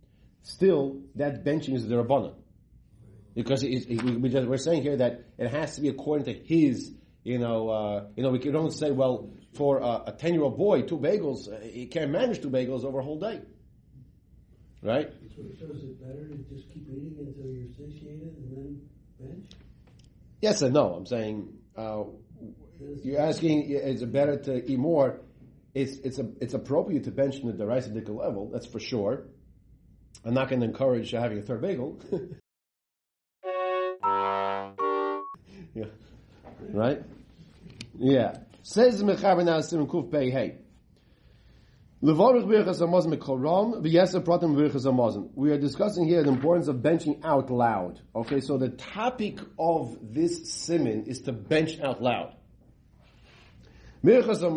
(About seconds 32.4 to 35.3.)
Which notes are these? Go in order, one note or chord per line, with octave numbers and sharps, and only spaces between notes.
F#4 C#5
G2 A#5 B5 E6
D4 G4 A#4 C#6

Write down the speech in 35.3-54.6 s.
yeah. Right? Yeah. Says Mechaber now Simon Kuf Pei Hey. We are discussing here the importance of benching out loud. Okay, so the topic of this simon is to bench out loud.